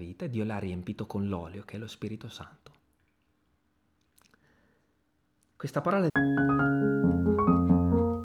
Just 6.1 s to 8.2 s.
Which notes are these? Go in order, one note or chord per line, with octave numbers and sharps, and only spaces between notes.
C#3 G#6
C#3 F#6
D#6
C#3 F6
G#3
F2
G#3
C#6
F2 D#6
F2
A#3